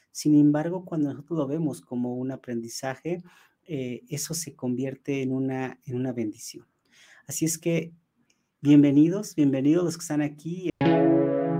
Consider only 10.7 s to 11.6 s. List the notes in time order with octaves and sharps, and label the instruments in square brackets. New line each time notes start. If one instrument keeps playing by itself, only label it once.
[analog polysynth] C#3 E3